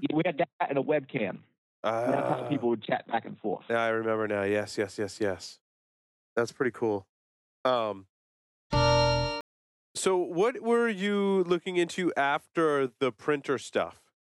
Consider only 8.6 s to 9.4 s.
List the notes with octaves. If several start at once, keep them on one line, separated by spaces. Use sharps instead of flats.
E1 D4 A#4 F6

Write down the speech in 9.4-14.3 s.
so what were you looking into after the printer stuff?